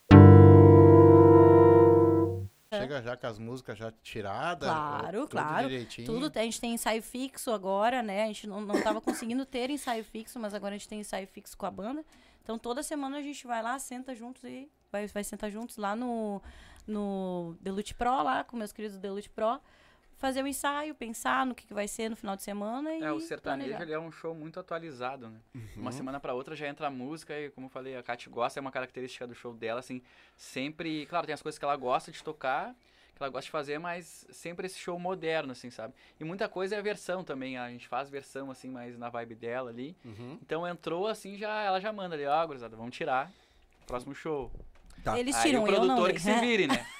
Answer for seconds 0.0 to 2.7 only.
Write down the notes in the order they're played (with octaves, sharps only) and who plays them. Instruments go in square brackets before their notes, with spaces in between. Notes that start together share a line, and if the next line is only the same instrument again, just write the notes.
[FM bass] G2 [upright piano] D3 [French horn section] E3 F4 A#4 [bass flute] E4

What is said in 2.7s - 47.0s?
chega já com as músicas já tiradas? Claro, tudo claro. direitinho. Tudo, tem- a gente tem ensaio fixo agora, né? A gente não, não tava conseguindo ter ensaio fixo, mas agora a gente tem ensaio fixo com a banda. Então toda semana a gente vai lá, senta juntos e vai, vai sentar juntos lá no, no Delute Pro, lá com meus queridos Delute Pro, fazer o ensaio, pensar no que, que vai ser no final de semana e É, o sertanejo é um show muito atualizado, né? Uma semana pra outra já entra a música e, como eu falei, a Kate gosta, é uma característica do show dela, assim, sempre... Claro, tem as coisas que ela gosta de tocar, que ela gosta de fazer, mas sempre esse show moderno, assim, sabe? E muita coisa é a versão também, a gente faz versão, assim, mais na vibe dela ali. Uhum. Então entrou, assim, já ela já manda ali, ó, gurizada, vamos tirar. Próximo show. Tá. Eles Aí tiram, o eu não. produtor né? que se vire, né?